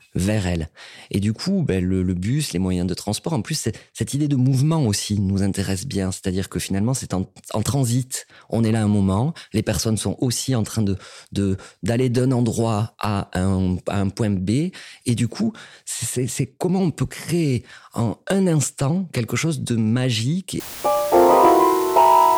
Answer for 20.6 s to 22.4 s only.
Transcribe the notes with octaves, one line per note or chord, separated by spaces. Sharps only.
D5 G#5
A3 A#3 C4 F4
G4 B4 D#5 B5
E4 F#4
C6
E5 G#5 A#5 B5